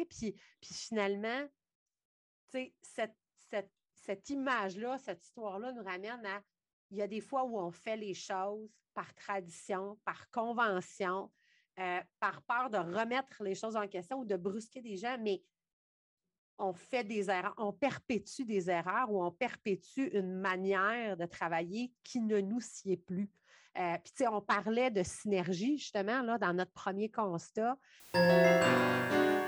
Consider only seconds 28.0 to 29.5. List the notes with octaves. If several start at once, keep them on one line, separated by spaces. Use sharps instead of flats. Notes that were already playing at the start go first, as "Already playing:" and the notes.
F3 A#5 G#6 A6
F#4 E5
E4 G4 B5 C7
G2 B2 D5 F5 G6 F7
G#3 D4 F#4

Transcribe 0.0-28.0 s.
Puis, puis finalement, cette, cette, cette image-là, cette histoire-là nous ramène à il y a des fois où on fait les choses par tradition, par convention, euh, par peur de remettre les choses en question ou de brusquer des gens, mais on fait des erreurs, on perpétue des erreurs ou on perpétue une manière de travailler qui ne nous sied plus. Euh, puis, tu sais, on parlait de synergie, justement, là, dans notre premier constat.